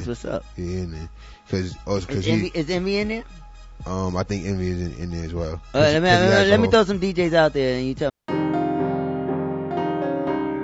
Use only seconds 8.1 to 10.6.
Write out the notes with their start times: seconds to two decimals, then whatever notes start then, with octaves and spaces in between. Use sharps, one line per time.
8.28 F2 C3 D#3 G3 D#4
8.54 F4
8.78 F2 C3 D#3 G3
9.28 F2 C3 D#3 G3
9.71 F4
9.77 F2 C3 D#3 G3 D#4
10.02 C#4
10.27 C#2 C#3 G3 D#4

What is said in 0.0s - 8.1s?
That's what's up. Yeah, he in there. Cause, oh, Is cause Envy, is Envy in there? Um, I think Envy is in, in there as well. All right, let me, let, let me throw some DJs out there and you tell